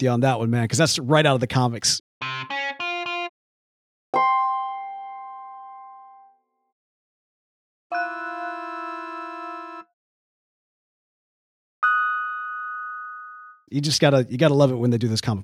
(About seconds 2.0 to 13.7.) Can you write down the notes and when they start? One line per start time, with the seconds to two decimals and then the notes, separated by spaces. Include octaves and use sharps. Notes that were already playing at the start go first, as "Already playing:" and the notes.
2.22 C3
2.50 C#4
2.80 F4
3.06 F4
4.14 G5 C6
7.92 E4 F4 F5 E6 F#6
11.83 D#6 F#6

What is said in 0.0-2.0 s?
you on that one, man, because that's right out of the comics.